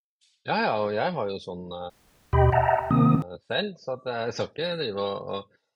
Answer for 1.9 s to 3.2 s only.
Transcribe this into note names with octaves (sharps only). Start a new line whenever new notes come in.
D#2 B2 G4 D#5 G5 B5
D#5 E5 F#5 G5 A5 A#5
C3 D#3 A#3 C4 D#6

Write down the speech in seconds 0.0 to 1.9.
Ja, ja, og jeg har jo sånn